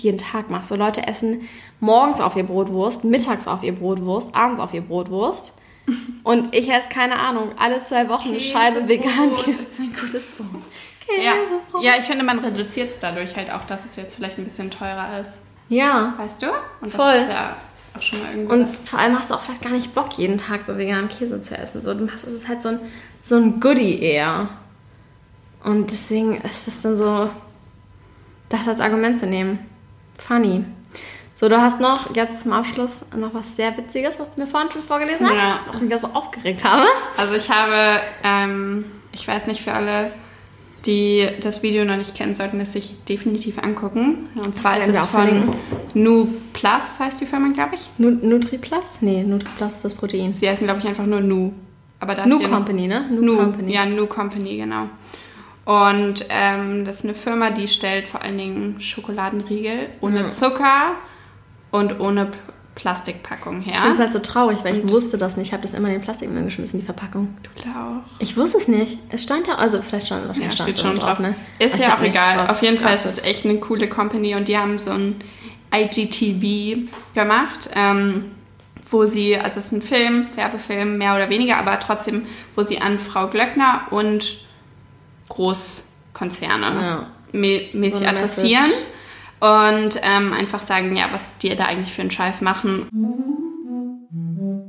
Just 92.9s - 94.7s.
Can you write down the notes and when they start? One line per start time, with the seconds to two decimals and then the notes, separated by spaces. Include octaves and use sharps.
92.91 A3
93.04 B3
93.16 C4
93.28 D4
93.40 E4
93.63 B3
94.11 E3
94.34 G3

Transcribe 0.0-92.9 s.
jeden Tag machst. So Leute essen morgens auf ihr Brotwurst, mittags auf ihr Brotwurst, abends auf ihr Brotwurst. Und ich esse, keine Ahnung, alle zwei Wochen eine Scheibe vegan Käse. ist ein gutes Wort. Ja. ja, ich finde, man reduziert es dadurch halt auch, dass es jetzt vielleicht ein bisschen teurer ist. Ja. Weißt du? Und das Voll. ist ja auch schon mal irgendwie. Und vor allem hast du auch vielleicht gar nicht Bock, jeden Tag so veganen Käse zu essen. So, du machst, es ist halt so ein, so ein Goodie eher. Und deswegen ist das dann so, das als Argument zu nehmen. Funny. So, du hast noch jetzt zum Abschluss noch was sehr Witziges, was du mir vorhin schon vorgelesen hast, Ja. ich noch wieder so aufgeregt habe. Also ich habe, ähm, ich weiß nicht, für alle, die das Video noch nicht kennen, sollten es sich definitiv angucken. Und zwar ist es von verlinken. Nu Plus, heißt die Firma, glaube ich. Nu NutriPlus? Nee, NutriPlus ist das Protein. Sie heißen, glaube ich, einfach nur Nu. Aber das Nu Company, ne? Nu, Company. ja, Nu Company, genau. Und ähm, das ist eine Firma, die stellt vor allen Dingen Schokoladenriegel ohne Ja. Zucker und ohne Plastikpackung her. Ich finde es halt so traurig, weil ich wusste das nicht. Ich habe das immer in den Plastikmüll geschmissen, die Verpackung. Du auch. Ich wusste es nicht. Es stand da, also vielleicht stand Ja, wahrscheinlich stand steht es schon da drauf. ne? Ist ja auch egal. drauf Auf jeden Fall ist es echt eine coole Company und die haben so ein IGTV gemacht, ähm, wo sie, also es ist ein Film, Werbefilm, mehr oder weniger, aber trotzdem, wo sie an Frau Glöckner und Großkonzerne Ja. mä- mäßig So adressieren. Message. Und ähm, einfach sagen, ja, was die da eigentlich für einen Scheiß machen.